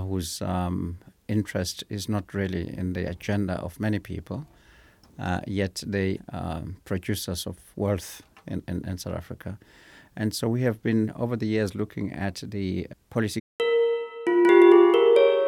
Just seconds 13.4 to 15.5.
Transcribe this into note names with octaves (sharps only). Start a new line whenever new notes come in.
A#4
F4
F4
G4
G4
G#4
A#4
C#5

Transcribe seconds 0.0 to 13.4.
whose um, interest is not really in the agenda of many people, uh, yet they are producers of wealth in, in, in South Africa. And so we have been over the years looking at the policy